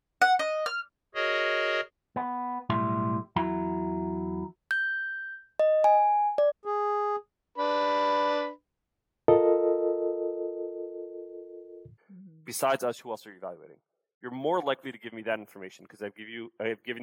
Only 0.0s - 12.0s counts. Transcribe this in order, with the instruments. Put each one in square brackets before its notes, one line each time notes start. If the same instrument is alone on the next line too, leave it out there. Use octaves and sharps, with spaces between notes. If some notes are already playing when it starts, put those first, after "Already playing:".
[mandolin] F#5
D#5
F6
[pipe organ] F#4 G#4 A#4 C#5 D#5
[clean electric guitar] B3
B1 A2 G3 E5 C6
E2 F#3 E4 A#5
[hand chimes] G6
D#5
G#5
D5
[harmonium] G#4
[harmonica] D4 B4 B5
[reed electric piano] F4 A4 A#4 D#5